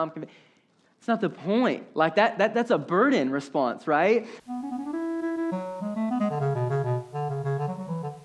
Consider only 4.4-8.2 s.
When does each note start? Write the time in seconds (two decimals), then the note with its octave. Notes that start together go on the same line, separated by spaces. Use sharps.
4.48 B3
4.63 C#4
4.71 B3
4.78 C#4
4.86 D4
4.93 E4
5.22 E4
5.37 E4
5.52 F#3
5.81 G#3
5.96 A3
6.11 B3
6.20 G#3
6.31 D3
6.40 C#3
6.55 B2
6.70 C#3
6.84 B2
7.14 D3
7.29 C#3
7.44 C#3
7.58 D3
7.68 F#3
7.78 F#3
7.88 E3
8.03 D3